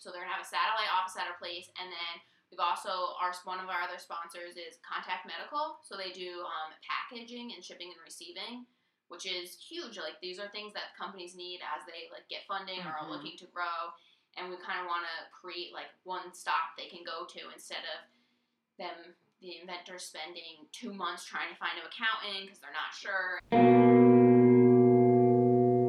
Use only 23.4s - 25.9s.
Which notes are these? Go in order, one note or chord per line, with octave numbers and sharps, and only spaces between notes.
B2 A#3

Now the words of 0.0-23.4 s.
So they're gonna have a satellite office at our place, and then we've also our one of our other sponsors is Contact Medical. So they do um, packaging and shipping and receiving, which is huge. Like these are things that companies need as they like get funding or are Mhm. looking to grow, and we kind of want to create like one stop they can go to instead of them the inventors spending two months trying to find an accountant because they're not sure.